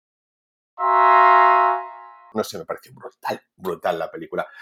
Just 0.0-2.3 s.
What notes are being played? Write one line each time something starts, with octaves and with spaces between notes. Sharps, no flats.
F#4 E5 F5 G#5 A#5 C6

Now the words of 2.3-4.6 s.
No sé, me pareció brutal, brutal la película.